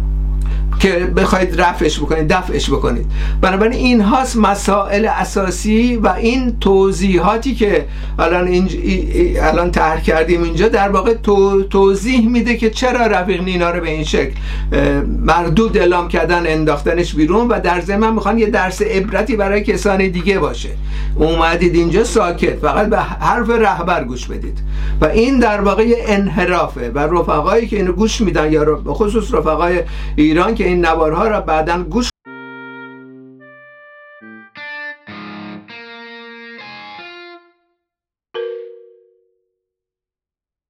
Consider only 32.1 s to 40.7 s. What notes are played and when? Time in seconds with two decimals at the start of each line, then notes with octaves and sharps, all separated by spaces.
32.26 C3 A#4
33.41 D5
34.21 A2 G4
34.57 D4
35.08 G#2 F3
35.70 A#3
36.58 C5 G#5
36.99 F4
38.34 F#4 A#4 B4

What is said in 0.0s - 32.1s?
که بخواید رفعش بکنید دفعش بکنید. بنابراین این هاست مسائل اساسی و این توضیحاتی که الان اینج... الان طرح کردیم اینجا در واقع تو... توضیح میده که چرا رفیق نینا رو به این شکل مردود اعلام کردن انداختنش بیرون و در ضمن می‌خوان یه درس عبرتی برای کسان دیگه باشه. اومدید اینجا ساکت فقط به حرف رهبر گوش بدید. و این در واقع انحرافه و رفقایی که اینو گوش میدن یا خصوص رفقای ایران که این نوارها را بعدا گوش